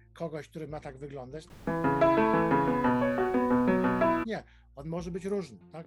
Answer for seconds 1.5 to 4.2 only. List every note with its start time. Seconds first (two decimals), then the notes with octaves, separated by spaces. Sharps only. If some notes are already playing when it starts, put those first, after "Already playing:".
1.67 E3
1.84 C#3
2.01 E4
2.17 A3
2.33 E3
2.51 C#3
2.67 B3
2.84 B2
3.01 C#5
3.18 F#4
3.34 B3
3.50 B2
3.67 F#3
3.84 B2
4.01 E4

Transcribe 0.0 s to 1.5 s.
kogoś, który ma tak wyglądać.